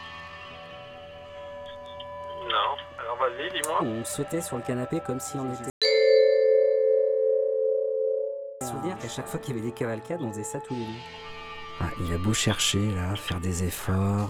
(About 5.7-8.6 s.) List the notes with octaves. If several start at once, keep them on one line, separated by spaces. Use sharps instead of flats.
A4 C5 C#5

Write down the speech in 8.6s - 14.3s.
souvenir qu'à chaque fois qu'il y avait des cavalcades, on faisait ça tous les deux. Ah, il a beau chercher là, faire des efforts.